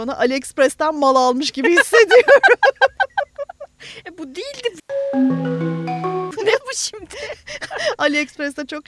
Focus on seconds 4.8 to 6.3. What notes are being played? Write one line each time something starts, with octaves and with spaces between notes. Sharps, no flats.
C#5
C4
E3
B4
E4
F#5
F#4